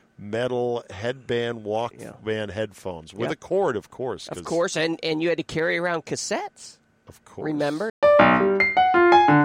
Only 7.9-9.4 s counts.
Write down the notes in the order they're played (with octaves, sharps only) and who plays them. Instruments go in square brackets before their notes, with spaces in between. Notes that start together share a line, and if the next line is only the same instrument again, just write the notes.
[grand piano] D5
B1
G3
C7
F#5
F4
G#5
D3